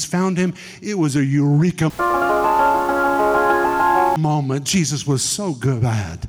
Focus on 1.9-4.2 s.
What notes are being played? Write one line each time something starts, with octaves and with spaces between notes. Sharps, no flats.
F4 D5
C#4 D5
F5
G#3
G#3 A5
C#4
F4
C#4
C#4
G#3
F4 G#5
F4 G#5
C#4 A5
F4 G#5
F#3